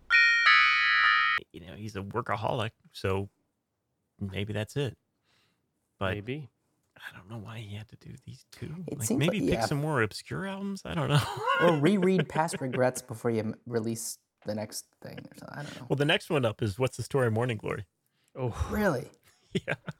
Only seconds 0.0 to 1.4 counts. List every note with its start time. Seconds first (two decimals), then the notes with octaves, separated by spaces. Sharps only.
0.10 F6 F#6 A#6 D7 D#7
0.46 D#6 E6 G#6 A6 B6 C#7
1.04 D#6 F6 A6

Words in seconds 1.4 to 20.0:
you know he's a workaholic, so maybe that's it. But maybe I don't know why he had to do these two. It like seems maybe like- pick yeah. some more obscure albums. I don't know. or reread past regrets before you release the next thing or something. I don't know. well, the next one up is "What's the Story of Morning Glory." Oh, really? Yeah,